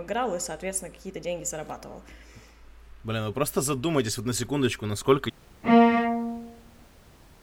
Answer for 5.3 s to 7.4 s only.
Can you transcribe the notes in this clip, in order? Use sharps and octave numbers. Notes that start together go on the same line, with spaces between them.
A#3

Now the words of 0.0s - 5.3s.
играл и, соответственно, какие-то деньги зарабатывал. Блин, вы просто задумайтесь вот на секундочку, насколько